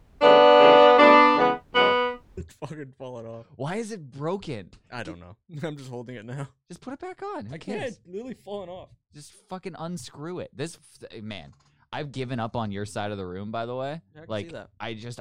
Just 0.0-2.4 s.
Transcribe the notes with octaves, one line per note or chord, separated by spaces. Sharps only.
C#3 F#3 A3 B3 D4
C#3 E3 A3
B2 A3 B3 D4
C#3 E3 G#3 B3
F#2 C#3 G#3 B3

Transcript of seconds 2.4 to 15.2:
It's fucking falling off. Why is it broken? I don't know. I'm just holding it now. Just put it back on. Who I can't. It's literally falling off. Just fucking unscrew it. This man, I've given up on your side of the room. By the way, I like. I just